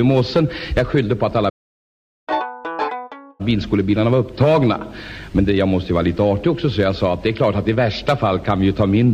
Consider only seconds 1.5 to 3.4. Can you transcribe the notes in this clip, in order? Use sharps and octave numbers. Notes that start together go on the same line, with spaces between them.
D#4 F#4 C#5 A5
B3
E3
D3 C4 A4 G#5
B3
C#4